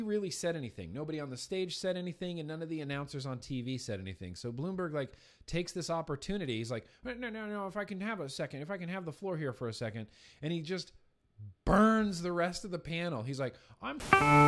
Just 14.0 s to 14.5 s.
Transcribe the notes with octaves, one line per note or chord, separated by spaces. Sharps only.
G4
D3 A4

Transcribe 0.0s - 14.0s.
really said anything. Nobody on the stage said anything, and none of the announcers on TV said anything. So Bloomberg like takes this opportunity. He's like, no, no, no, if I can have a second, if I can have the floor here for a second. And he just burns the rest of the panel. He's like, I'm